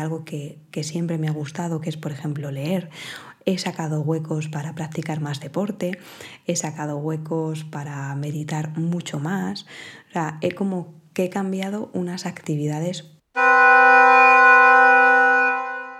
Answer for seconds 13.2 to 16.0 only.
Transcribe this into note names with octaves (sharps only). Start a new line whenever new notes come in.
C4 B4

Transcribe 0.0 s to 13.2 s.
algo que, que siempre me ha gustado, que es, por ejemplo, leer he sacado huecos para practicar más deporte, he sacado huecos para meditar mucho más, o sea, he como que he cambiado unas actividades